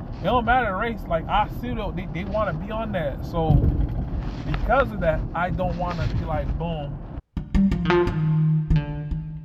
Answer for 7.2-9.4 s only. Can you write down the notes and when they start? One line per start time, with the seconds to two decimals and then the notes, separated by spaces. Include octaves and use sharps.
7.37 D3
7.55 G3
7.71 F3
7.85 D#3
7.90 F3
8.07 D#3
8.70 D#3
8.76 D3
9.11 D#3